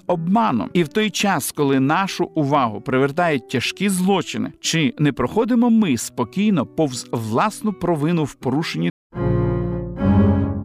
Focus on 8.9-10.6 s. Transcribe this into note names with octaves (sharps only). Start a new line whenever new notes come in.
A#1 C#3 F3
F#1 D#2 G#2 G3 G#3 C#4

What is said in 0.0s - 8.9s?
обману. І в той час, коли нашу увагу привертають тяжкі злочини, чи не проходимо ми спокійно повз власну провину в порушенні